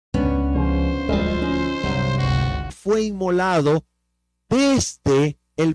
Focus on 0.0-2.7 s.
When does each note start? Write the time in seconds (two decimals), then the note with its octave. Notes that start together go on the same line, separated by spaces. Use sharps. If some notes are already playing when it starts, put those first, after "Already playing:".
0.14 C#2 B3 C#4 D4
0.55 C#3 F3 C5
1.08 D1 D2 F3 G3 G#3
1.42 C#4 D#4
1.83 C2 G2 C3 F#3
2.18 G1 C#2 F#4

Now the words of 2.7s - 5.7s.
fue inmolado desde el